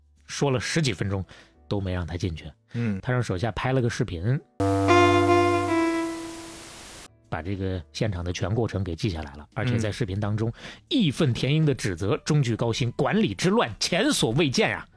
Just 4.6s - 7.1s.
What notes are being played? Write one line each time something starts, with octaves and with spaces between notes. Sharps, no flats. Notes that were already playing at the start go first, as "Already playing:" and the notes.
Already playing: G2
F4
F4
E4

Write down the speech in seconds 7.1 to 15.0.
把这个现场的全过程给记下来了，而且在视频当中义愤填膺地指责中聚高新管理之乱前所未见啊！